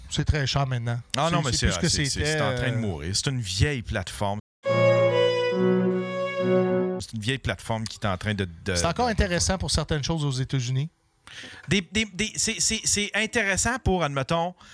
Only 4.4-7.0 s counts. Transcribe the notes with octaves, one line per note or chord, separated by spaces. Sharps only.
A#2 F3 G#3 C#5
B4
B2 F#3
C#5
B2 F#3